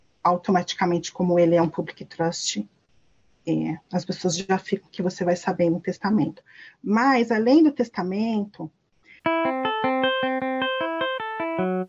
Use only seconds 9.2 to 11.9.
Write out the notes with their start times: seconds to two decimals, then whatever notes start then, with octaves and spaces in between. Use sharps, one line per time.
9.26 E4
9.45 C4
9.65 A4
9.84 C4
10.04 C5
10.23 C4
10.42 C4
10.62 C5
10.81 E4
11.01 C5
11.20 A4
11.40 E4
11.59 F#3